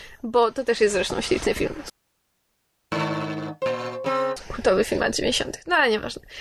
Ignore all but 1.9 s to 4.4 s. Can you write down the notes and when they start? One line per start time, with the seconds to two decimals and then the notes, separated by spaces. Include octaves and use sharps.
2.92 G#2 D#3
3.62 A#2 C5
4.04 C#3 C4